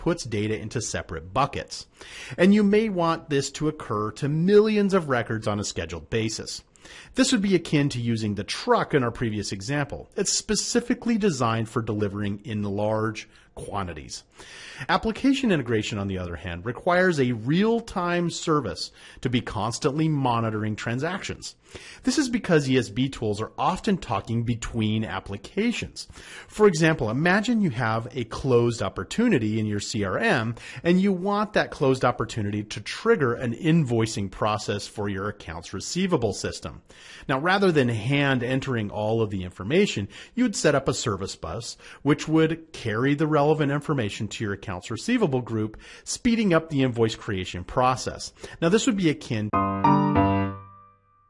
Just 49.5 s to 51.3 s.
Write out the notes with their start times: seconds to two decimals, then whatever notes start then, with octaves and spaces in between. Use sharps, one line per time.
49.53 G2 C6 D#6
49.84 D3 G3 A#5 D6
50.15 G2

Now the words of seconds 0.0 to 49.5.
puts data into separate buckets. And you may want this to occur to millions of records on a scheduled basis. This would be akin to using the truck in our previous example. It's specifically designed for delivering in large quantities. Application integration, on the other hand, requires a real-time service to be constantly monitoring transactions. This is because ESB tools are often talking between applications. For example, imagine you have a closed opportunity in your CRM and you want that closed opportunity to trigger an invoicing process for your accounts receivable system. Now, rather than hand entering all of the information, you'd set up a service bus which would carry the relevant relevant information to your accounts receivable group, speeding up the invoice creation process. Now, this would be akin